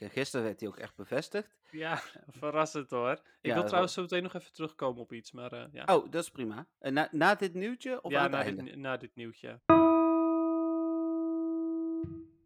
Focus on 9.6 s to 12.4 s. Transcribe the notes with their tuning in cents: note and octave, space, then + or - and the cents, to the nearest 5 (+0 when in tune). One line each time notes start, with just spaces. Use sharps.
E4 -15 D#6 +0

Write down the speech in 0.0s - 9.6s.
En gisteren werd hij ook echt bevestigd. Ja, verrassend hoor. Ik Ja, wil trouwens zo meteen nog even terugkomen op iets, maar eh, ja. Oh, dat is prima. Na, na dit nieuwtje of ja, na dit, na dit nieuwtje.